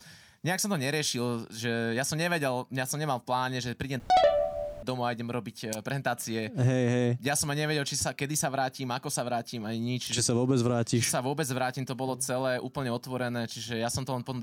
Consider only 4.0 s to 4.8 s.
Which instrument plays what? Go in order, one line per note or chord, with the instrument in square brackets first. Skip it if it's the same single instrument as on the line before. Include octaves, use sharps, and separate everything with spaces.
[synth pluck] F#5
E5
D5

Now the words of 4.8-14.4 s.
domov a idem robiť e, prezentácie. Hej, hej. Ja som aj nevedel, či sa, kedy sa vrátim, ako sa vrátim, ani nič. Či sa vôbec vrátiš. Či sa vôbec vrátim, to bolo celé úplne otvorené, čiže ja som to len potom